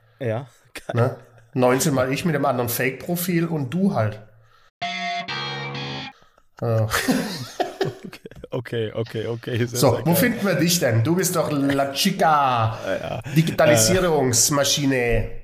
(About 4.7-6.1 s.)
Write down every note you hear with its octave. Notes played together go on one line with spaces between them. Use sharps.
F#3 F5
C#2 A#4
C4 G#5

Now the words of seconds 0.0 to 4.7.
Ja. Ne? 19 mal ich mit dem anderen Fake-Profil und du halt.